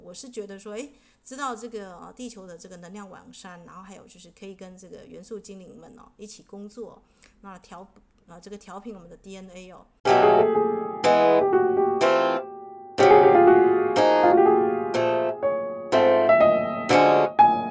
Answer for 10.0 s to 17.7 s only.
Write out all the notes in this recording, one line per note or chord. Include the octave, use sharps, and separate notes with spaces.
B2 F#3 A3 C#4 G4
G#4
A4
G#4
E3 G#3 B3
G4
F#4
G4
E3 A3 C4 F4
F2 C#3 F#3 G4
G#4
G4
F4
F#4
F3 A#3 D#4 G#4
F4
F#4
G4
G#4
A#2 F3 A3
C#5
G#2 F3 A3 C4
E5
D#5
D2 D3 F3 G#3 C#4
G#5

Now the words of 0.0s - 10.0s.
我是觉得说，诶，知道这个啊，地球的这个能量网山，然后还有就是可以跟这个元素精灵们哦一起工作，那调 啊这个调频我们的 DNA 哦，